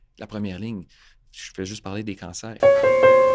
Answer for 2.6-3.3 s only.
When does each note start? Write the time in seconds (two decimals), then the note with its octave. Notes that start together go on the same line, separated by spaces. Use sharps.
2.63 C#5
2.83 C5
3.03 C5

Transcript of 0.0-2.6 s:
la première ligne. Je fais juste parler des cancers.